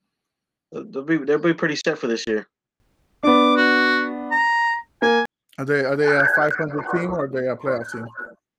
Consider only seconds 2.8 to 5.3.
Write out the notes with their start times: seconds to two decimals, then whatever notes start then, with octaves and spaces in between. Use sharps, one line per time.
3.23 B3 D4 D6
3.56 F#4
4.32 A#5
5.02 A#3 G#5